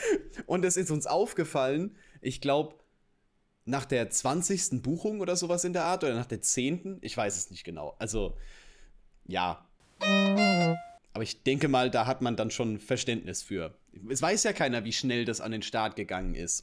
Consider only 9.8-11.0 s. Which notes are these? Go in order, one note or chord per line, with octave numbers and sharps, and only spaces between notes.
G3 D#5
G#3 F5
G3
F3
E3